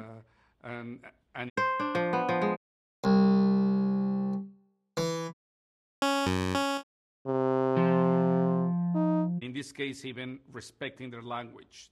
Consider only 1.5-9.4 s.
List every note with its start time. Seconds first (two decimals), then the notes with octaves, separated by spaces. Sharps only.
1.57 C5
1.80 D4
1.95 F3
2.13 B3
2.29 F3
2.42 G#3
3.04 C2
4.97 E3
6.02 C#4
6.26 F#2
6.55 C#4
7.27 C3
7.77 F3
8.95 D#4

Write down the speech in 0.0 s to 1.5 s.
uh, and, and